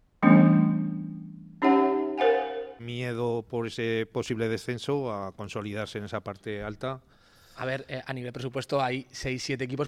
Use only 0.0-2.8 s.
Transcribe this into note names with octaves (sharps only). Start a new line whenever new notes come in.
E3 G3 A3 B3 C#4 D4
C#4 D#4 G4 C#5 E5 F#5
A#4 C5 F5 F#5 G#5